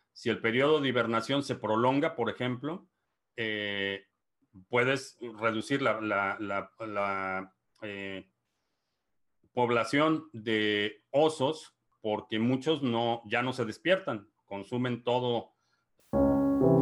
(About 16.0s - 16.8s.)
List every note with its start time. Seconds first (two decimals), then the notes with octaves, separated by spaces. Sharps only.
16.13 C#2 C#4
16.61 C3 E3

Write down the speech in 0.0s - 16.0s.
Si el periodo de hibernación se prolonga, por ejemplo, eh, puedes reducir la, eh, población de osos porque muchos no, ya no se despiertan, consumen todo